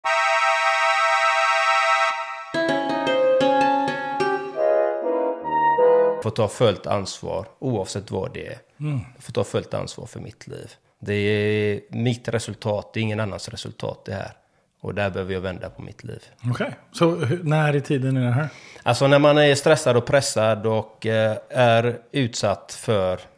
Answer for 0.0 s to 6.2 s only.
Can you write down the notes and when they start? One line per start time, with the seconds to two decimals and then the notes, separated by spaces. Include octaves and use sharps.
0.05 E5 G5 A#5 C#6 D#6 E6
2.54 E4
2.69 C#4
2.89 D#4
3.07 C5
3.40 C#4
3.61 A5
3.88 C#4
4.20 G4
4.56 F4 G#4 B4 C#5 D#5
5.03 A#3 C#4 D#4 E4 B4
5.44 D#2 A#5
5.77 E3 F3 G#3 B4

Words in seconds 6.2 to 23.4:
får ta fullt ansvar oavsett vad det är. Jag får ta fullt ansvar för mitt liv. Det är mitt resultat, det är ingen annans resultat det här. Och där behöver jag vända på mitt liv. Okej, så hur- när i tiden är det här? Alltså när man är stressad och pressad och eh, är utsatt för,